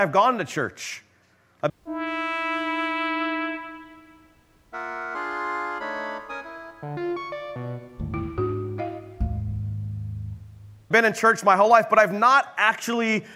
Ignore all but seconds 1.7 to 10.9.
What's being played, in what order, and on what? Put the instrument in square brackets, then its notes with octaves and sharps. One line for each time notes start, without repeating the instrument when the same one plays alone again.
[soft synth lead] D#4 [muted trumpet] E4
[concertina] A#3 F4 A#4 E5 F#5
D4 F4 G#4 C6
A3 D4 D#4 C#5 B5
C#4 A#4 G#5 D#6
E4
[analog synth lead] D3
F4
C#6
D5
B2
[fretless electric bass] G1 D#2 A2
[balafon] E4
[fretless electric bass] G#2 D4 [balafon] F#4
[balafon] E4 D#5 F5
[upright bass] D#2 G#2